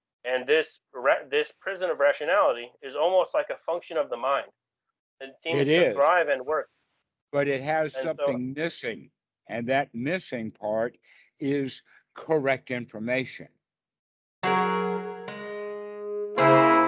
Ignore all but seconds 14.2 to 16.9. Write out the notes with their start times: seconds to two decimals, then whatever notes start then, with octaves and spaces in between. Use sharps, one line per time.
14.43 F#3 G#4 A#4
15.28 G#3
16.38 C#3 A#3 E4 G#4 C5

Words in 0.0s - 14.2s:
And this ra- this prison of rationality is almost like a function of the mind. It seems It to is. thrive and work. but it has And so- something missing. And that missing part is correct information.